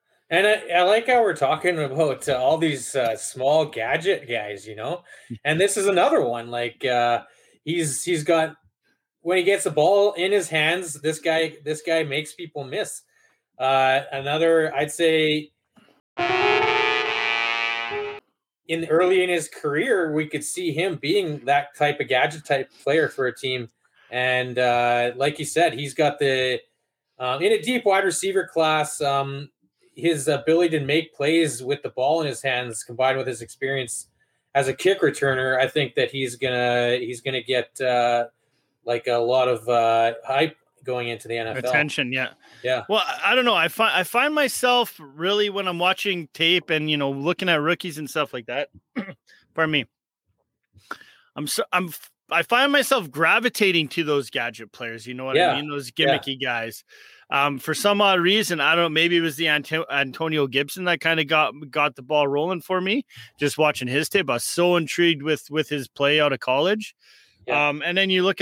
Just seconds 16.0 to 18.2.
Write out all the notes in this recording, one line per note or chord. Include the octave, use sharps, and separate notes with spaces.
C3 F4
F#4
G#4
A4
B2 A4
A#2
G#4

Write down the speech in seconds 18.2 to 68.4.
in early in his career, we could see him being that type of gadget type player for a team. And uh, like you said, he's got the um, in a deep wide receiver class. Um, his ability to make plays with the ball in his hands, combined with his experience as a kick returner, I think that he's gonna he's gonna get uh, like a lot of uh, hype going into the NFL. Attention, yeah, yeah. Well, I don't know. I find I find myself really when I'm watching tape and you know looking at rookies and stuff like that. pardon me. I'm so I'm I find myself gravitating to those gadget players. You know what Yeah. I mean? Those gimmicky guys. Um, for some odd reason, I don't know. Maybe it was the Anto- Antonio Gibson that kind of got got the ball rolling for me. Just watching his tape, I was so intrigued with with his play out of college. Yeah. Um, and then you look